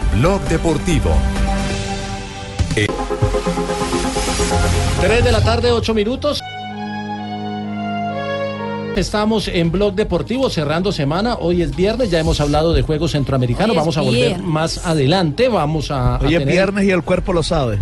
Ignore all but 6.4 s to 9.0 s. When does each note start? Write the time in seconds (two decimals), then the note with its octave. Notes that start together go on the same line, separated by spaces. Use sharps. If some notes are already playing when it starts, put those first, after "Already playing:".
Already playing: G#2 D#3 G#3 F#5
6.74 G#5
7.21 F#5
7.68 F5
8.14 C#5
8.61 A#4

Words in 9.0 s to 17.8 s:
Estamos en Blog Deportivo cerrando semana. Hoy es viernes, ya hemos hablado de Juegos Centroamericanos. Vamos a volver viernes. más adelante. Vamos a. a Hoy es tener- viernes y el cuerpo lo sabe.